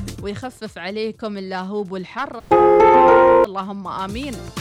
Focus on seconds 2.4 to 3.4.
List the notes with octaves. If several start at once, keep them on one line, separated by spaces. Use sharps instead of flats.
F3 G#4
A4
C4
A#4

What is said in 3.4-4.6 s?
اللهم آمين.